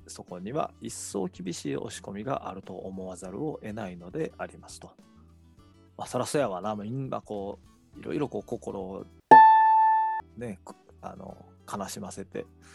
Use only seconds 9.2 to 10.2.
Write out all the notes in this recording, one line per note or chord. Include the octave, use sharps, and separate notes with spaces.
A5